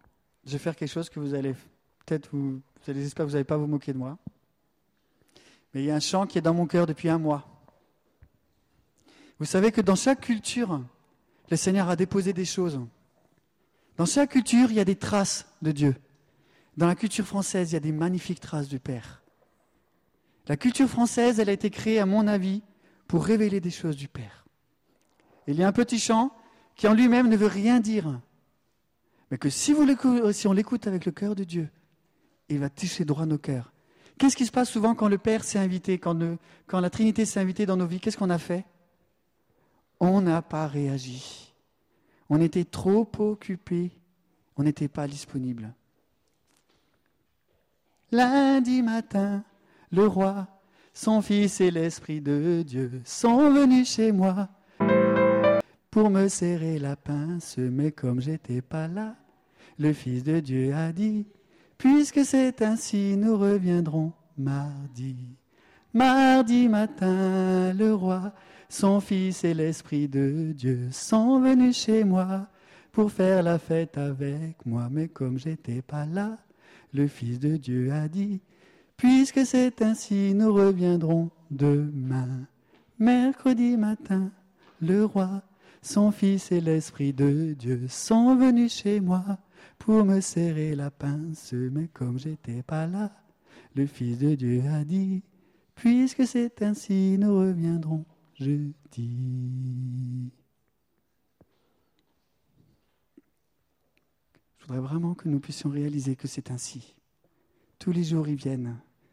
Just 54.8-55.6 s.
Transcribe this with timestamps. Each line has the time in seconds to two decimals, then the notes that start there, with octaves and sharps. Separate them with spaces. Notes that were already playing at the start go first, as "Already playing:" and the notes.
Already playing: A2 E3 G3
54.89 C5
55.16 C5
55.44 D5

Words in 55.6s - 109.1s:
pour me serrer la pince, mais comme j'étais pas là, le Fils de Dieu a dit, puisque c'est ainsi, nous reviendrons mardi. Mardi matin, le roi, son Fils et l'Esprit de Dieu sont venus chez moi pour faire la fête avec moi, mais comme j'étais pas là, le Fils de Dieu a dit, puisque c'est ainsi, nous reviendrons demain. Mercredi matin, le roi, son Fils et l'Esprit de Dieu sont venus chez moi pour me serrer la pince, mais comme j'étais pas là, le Fils de Dieu a dit, puisque c'est ainsi, nous reviendrons jeudi. Je voudrais vraiment que nous puissions réaliser que c'est ainsi. Tous les jours, ils viennent.